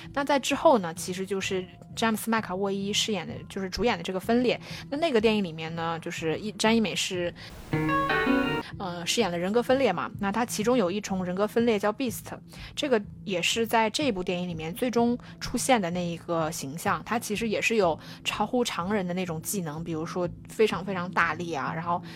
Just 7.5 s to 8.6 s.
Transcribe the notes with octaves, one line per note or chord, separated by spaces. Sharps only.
D#3
C#5
F#4 G4 A4 D#5 G5
B3 C#4 F#4
D3 D#3 A#4 A#5